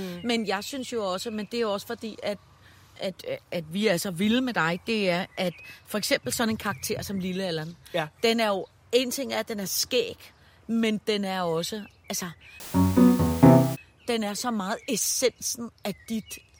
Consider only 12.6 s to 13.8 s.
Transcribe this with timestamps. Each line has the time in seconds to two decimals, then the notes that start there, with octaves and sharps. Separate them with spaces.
12.74 F#2
12.97 F#3 B3
13.19 E2
13.43 C3 E3 B3